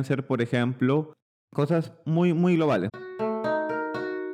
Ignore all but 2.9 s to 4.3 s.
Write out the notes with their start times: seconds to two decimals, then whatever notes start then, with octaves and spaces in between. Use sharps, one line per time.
2.94 F#4
3.19 A3
3.44 D#4
3.69 A#4
3.94 F#4